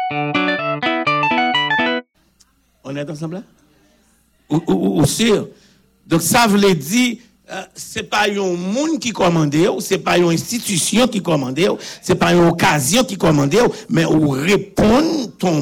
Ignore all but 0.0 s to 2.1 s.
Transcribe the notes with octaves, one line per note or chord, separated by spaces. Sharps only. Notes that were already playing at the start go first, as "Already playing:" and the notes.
Already playing: F#5
D3
F#3 D4
D5
D3 E5
B3 E4
D3 D5
A5
B3 E4
F#5
D3 B5
A5
B3 E4
B4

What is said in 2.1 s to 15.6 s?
On est ensemble là? Ou, ou, sûr? Donc, ça veut dire, c'est pas un monde qui commande, c'est pas une institution qui commande, c'est pas une occasion qui commande, mais où répond ton